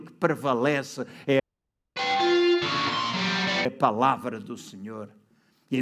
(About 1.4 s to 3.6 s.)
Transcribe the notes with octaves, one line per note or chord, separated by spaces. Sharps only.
B4 G5
F4
D3 C#4
A#2 C6
F#3 G3
G3 B3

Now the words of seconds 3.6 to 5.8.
a palavra do Senhor. E